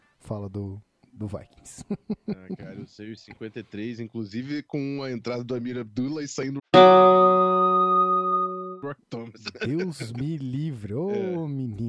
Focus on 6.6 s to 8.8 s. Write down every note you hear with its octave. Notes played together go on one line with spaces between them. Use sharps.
F#3 F#5 D6 D#6